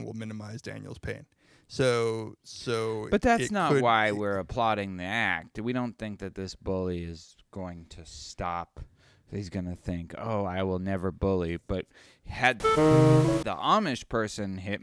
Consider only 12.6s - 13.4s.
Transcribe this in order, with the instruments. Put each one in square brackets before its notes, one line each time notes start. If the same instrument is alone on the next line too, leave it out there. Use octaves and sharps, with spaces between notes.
[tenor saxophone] A4
D#3
[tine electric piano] C3
E4 C#5